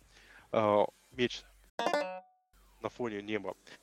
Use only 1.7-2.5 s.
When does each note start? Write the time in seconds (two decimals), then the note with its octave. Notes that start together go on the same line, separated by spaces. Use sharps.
1.79 A#3
1.86 F4
1.93 D4
2.01 F#3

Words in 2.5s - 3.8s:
на фоне неба.